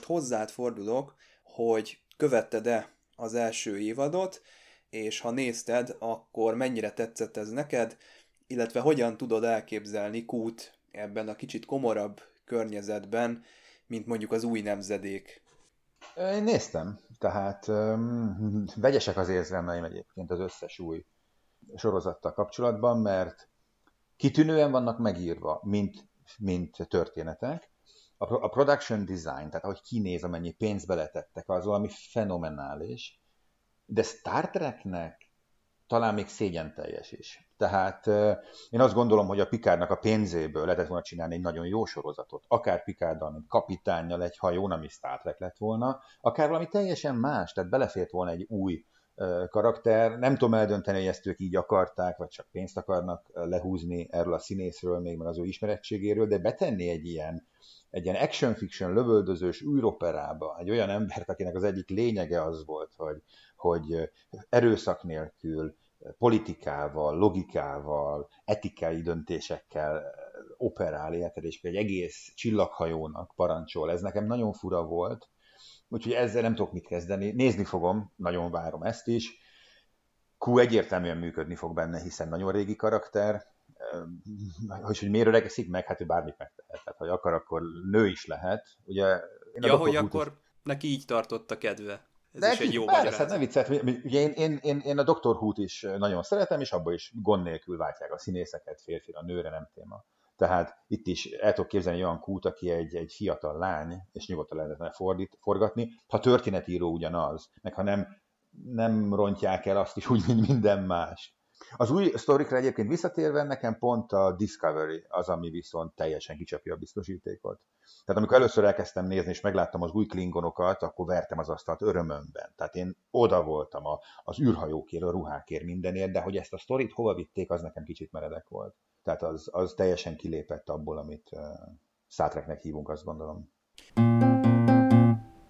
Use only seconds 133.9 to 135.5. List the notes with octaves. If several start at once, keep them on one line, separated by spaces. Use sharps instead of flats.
A#2
C4
A#2
C4
A#2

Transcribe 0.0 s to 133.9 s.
hozzád fordulok, hogy követted-e az első évadot, és ha nézted, akkor mennyire tetszett ez neked, illetve hogyan tudod elképzelni Kút ebben a kicsit komorabb környezetben, mint mondjuk az új nemzedék én néztem, tehát um, vegyesek az érzelmeim egyébként az összes új sorozattal kapcsolatban, mert kitűnően vannak megírva, mint, mint történetek. A, a production design, tehát ahogy kinéz, amennyi pénzt beletettek, az valami fenomenális, de Star Treknek talán még szégyen teljes is. Tehát én azt gondolom, hogy a Pikárnak a pénzéből lehetett volna csinálni egy nagyon jó sorozatot. Akár Pikárdal, mint kapitányjal egy hajón, ami Star Trek lett volna, akár valami teljesen más, tehát belefért volna egy új karakter. Nem tudom eldönteni, hogy ezt ők így akarták, vagy csak pénzt akarnak lehúzni erről a színészről, még meg az ő ismerettségéről, de betenni egy ilyen, egy ilyen action fiction lövöldözős űroperába egy olyan embert, akinek az egyik lényege az volt, hogy, hogy erőszak nélkül politikával, logikával, etikai döntésekkel operál, érted, és egy egész csillaghajónak parancsol. Ez nekem nagyon fura volt, úgyhogy ezzel nem tudok mit kezdeni. Nézni fogom, nagyon várom ezt is. Q egyértelműen működni fog benne, hiszen nagyon régi karakter, hogy, hogy miért öregeszik meg, hát ő bármit megtehet. Tehát, ha akar, akkor nő is lehet. Ugye, én ja, hogy akkor is... neki így tartott a kedve. Ez De is egy jó magyarázat. Hát ne viccet, ugye én, én, én, én a Dr. Who-t is nagyon szeretem, és abban is gond nélkül váltják a színészeket, férfira, nőre, nem téma. Tehát itt is el tudok képzelni olyan kút, aki egy, egy fiatal lány, és nyugodtan lehetne fordít, forgatni, ha történetíró ugyanaz, meg ha nem, nem rontják el azt is úgy, mint minden más. Az új sztorikra egyébként visszatérve, nekem pont a Discovery az, ami viszont teljesen kicsapja a biztosítékot. Tehát amikor először elkezdtem nézni, és megláttam az új klingonokat, akkor vertem az asztalt örömömben. Tehát én oda voltam a, az űrhajókért, a ruhákért, mindenért, de hogy ezt a sztorit hova vitték, az nekem kicsit meredek volt. Tehát az, az teljesen kilépett abból, amit uh, Szátreknek hívunk, azt gondolom.